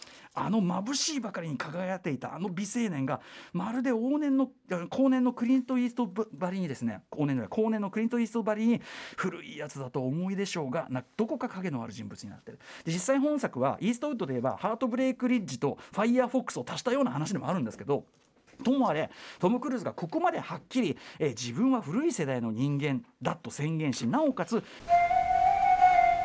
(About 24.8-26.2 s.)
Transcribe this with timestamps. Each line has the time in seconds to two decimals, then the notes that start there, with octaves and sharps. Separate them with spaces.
24.89 F5
25.10 F#5
25.32 F#5
25.47 G5
25.62 F#5
25.78 F#5
25.94 F5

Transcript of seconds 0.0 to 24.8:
あの眩しいばかりに輝いていたあの美青年がまるで往年の後年のクリント・イーストばりにですね後年の後年のクリント・イーストばりに古いやつだと思いでしょうがなどこか影のある人物になってる。で実際本作はイーストウッドで言えばハートブレイク・リッジとファイヤーフォックスを足したような話でもあるんですけどともあれトム・クルーズがここまではっきり、えー自分は古い世代の人間だと宣言しなおかつ